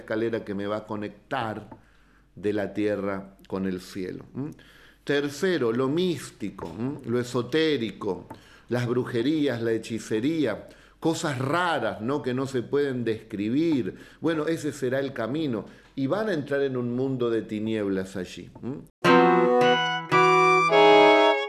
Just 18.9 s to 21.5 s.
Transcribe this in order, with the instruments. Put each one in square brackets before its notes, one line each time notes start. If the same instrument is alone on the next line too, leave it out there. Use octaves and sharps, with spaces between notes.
[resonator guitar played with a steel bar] F3 F#3 C4 [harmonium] B3 F#4
[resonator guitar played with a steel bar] E3 [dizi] F#5
[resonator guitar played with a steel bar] E3 [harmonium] F#4 [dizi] D6
[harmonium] D#4 E5 [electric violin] G#4 [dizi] C#5